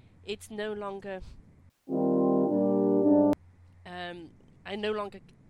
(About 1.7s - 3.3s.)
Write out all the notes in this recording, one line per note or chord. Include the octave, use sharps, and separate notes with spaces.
D#3 G3 C4 F4
A#2 G3 D4 G4
G#2 G3 D4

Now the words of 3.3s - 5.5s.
Um, I no longer.